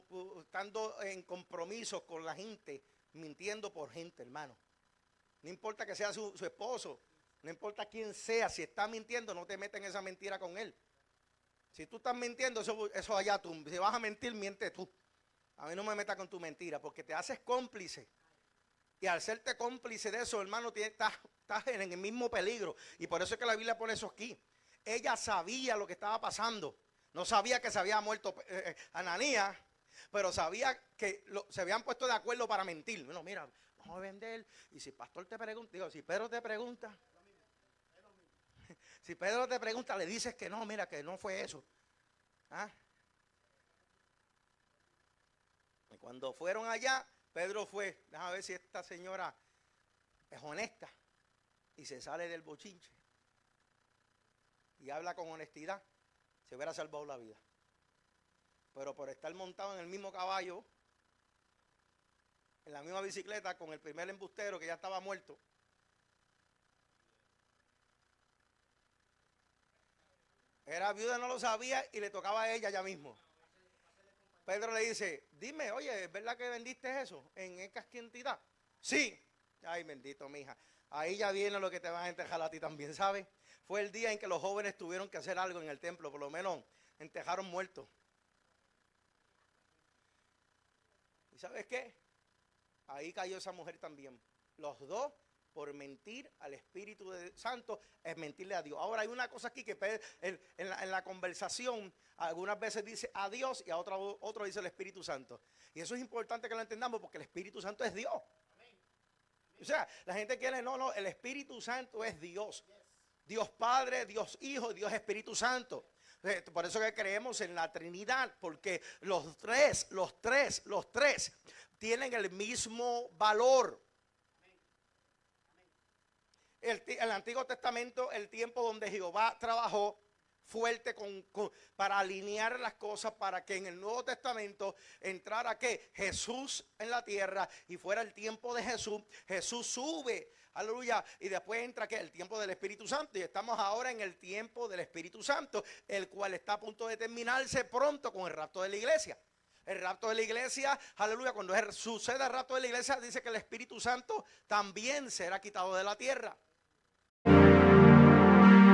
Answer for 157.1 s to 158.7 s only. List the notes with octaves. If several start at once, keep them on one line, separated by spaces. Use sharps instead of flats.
F2 D3 G3 A#3
G3 A#3